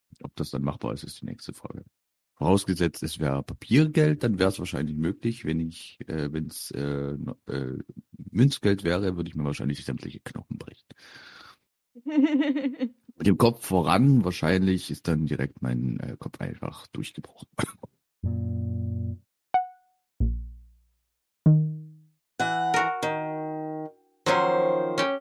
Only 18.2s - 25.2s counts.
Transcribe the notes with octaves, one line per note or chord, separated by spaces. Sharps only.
F#2 A#2
F#5
A#1
D#3
E3 F#5
F#4 A#4
D#3
D#3 F3 F#3 C#4 C5
C#4 G4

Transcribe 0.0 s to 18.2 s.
Ob das dann machbar ist, ist die nächste Frage. Vorausgesetzt, es wäre Papiergeld, dann wäre es wahrscheinlich möglich. Wenn ich, äh, wenn es äh, äh, Münzgeld wäre, würde ich mir wahrscheinlich sämtliche Knochen brechen. Mit dem Kopf voran, wahrscheinlich ist dann direkt mein äh, Kopf einfach durchgebrochen.